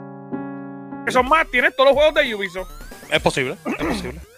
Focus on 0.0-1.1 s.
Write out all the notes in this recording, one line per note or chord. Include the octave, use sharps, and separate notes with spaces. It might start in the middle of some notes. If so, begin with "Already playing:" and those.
Already playing: C#3 G3 C#4
C#3 G3 C#4
C#4